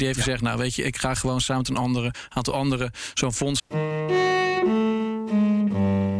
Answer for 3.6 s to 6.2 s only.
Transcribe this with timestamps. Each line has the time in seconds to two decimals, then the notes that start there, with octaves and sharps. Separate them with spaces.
3.72 D#3
4.11 F#4
4.66 A3
5.29 G#3
5.72 G2